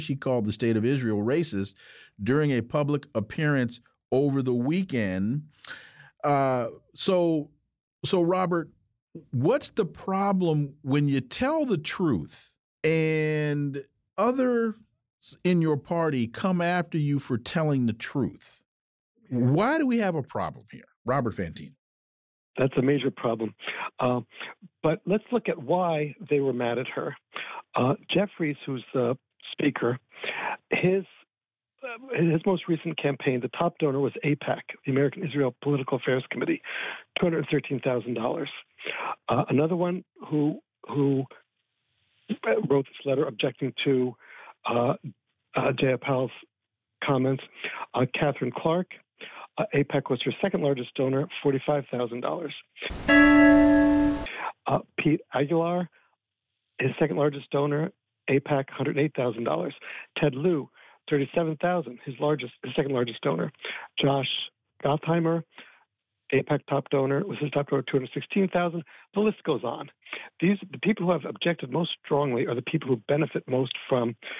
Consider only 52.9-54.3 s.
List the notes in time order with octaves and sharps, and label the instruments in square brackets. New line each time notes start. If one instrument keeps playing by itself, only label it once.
[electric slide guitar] D4 C#5 E5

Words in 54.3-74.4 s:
Uh, Pete Aguilar, his second largest donor, AIPAC, $108,000. Ted Lieu, 37000 his largest, his second largest donor. Josh Gottheimer, AIPAC top donor, was his top donor, 216000 The list goes on. These, the people who have objected most strongly are the people who benefit most from